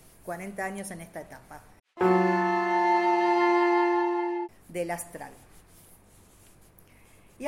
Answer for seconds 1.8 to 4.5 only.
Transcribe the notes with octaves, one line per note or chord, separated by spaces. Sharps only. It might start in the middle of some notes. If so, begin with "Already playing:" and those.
F#3 F4 A5